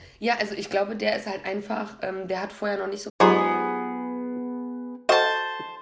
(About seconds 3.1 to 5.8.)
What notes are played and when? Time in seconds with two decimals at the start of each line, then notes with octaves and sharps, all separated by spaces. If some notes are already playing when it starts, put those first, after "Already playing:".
3.20 G#2 F#3 B3 F4 G4 G#4
5.09 F#4 A4 C5 D#5 A5